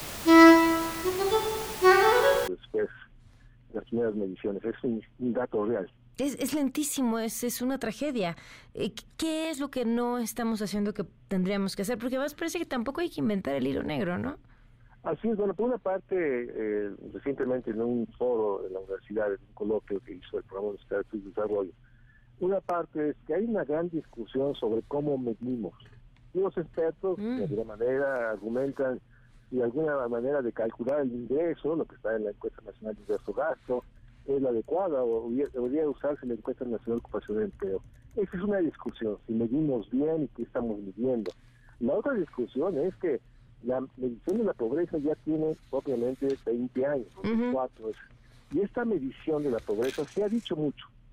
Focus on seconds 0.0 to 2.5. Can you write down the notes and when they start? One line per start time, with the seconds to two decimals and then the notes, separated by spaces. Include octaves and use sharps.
0.25 E4
1.04 F#4
1.17 G4
1.30 A4
1.82 F#4
1.91 G4
2.01 A4
2.12 B4
2.22 C#5